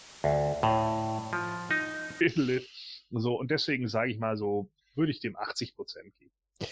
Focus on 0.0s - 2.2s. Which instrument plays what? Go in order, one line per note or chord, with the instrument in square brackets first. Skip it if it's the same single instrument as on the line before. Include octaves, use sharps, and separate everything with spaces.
[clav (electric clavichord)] D2
A2
F3
D#4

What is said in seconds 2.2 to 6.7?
so und deswegen sage ich mal so, würde ich dem 80 Prozent geben.